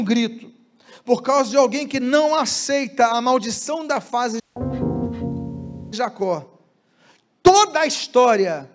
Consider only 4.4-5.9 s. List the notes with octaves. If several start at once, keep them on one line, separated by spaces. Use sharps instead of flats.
B3
C#2 C4
B3
C#3 E3 G3 A#3
B3
F2 A#3
C#3 F3 A#3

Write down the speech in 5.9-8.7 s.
Jacó, toda a história